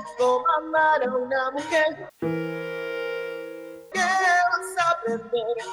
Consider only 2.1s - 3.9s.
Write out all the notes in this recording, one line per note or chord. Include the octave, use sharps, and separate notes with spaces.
E3 A#4 C5